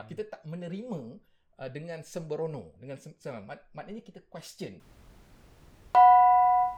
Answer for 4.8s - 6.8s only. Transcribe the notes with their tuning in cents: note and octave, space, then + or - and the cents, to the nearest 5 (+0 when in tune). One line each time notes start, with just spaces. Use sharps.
F#5 -20 B5 +0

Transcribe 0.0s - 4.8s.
Uh, kita tak menerima dengan sembrono dengan sem- sem- mak- maknanya kita question.